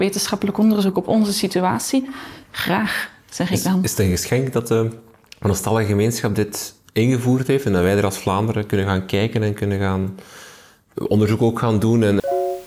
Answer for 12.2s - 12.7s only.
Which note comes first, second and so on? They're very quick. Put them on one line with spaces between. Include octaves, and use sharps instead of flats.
C#5 F5 F#4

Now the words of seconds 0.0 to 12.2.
wetenschappelijk onderzoek op onze situatie. Graag, zeg ik dan. Is het een geschenk dat de nostalgische gemeenschap dit ingevoerd heeft en dat wij er als Vlaanderen kunnen gaan kijken en kunnen gaan onderzoek ook gaan doen en,